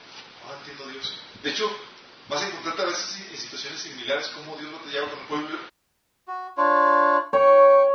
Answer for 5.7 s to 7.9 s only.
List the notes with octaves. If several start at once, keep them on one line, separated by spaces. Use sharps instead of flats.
F#4
D4 F4 C#5
C#5 G5 C#6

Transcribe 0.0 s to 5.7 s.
ahora entiendo a Dios. De hecho, vas a encontrarte a veces en situaciones similares como Dios te lleva con el pueblo,